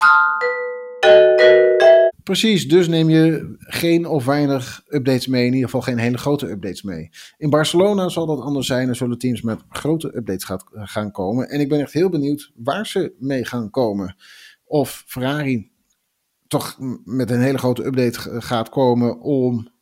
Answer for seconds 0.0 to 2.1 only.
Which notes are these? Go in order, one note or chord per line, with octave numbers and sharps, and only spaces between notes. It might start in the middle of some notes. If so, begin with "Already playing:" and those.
A5 C6 D#6 F6 F#6
B4
F#4 A4 D#5 G5
F#4 A#4 B4 D#5
G#4 E5 G5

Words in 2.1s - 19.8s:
Precies, dus neem je geen of weinig updates mee. In ieder geval geen hele grote updates mee. In Barcelona zal dat anders zijn. Er zullen teams met grote updates gaat, gaan komen. En ik ben echt heel benieuwd waar ze mee gaan komen. Of Ferrari toch met een hele grote update gaat komen om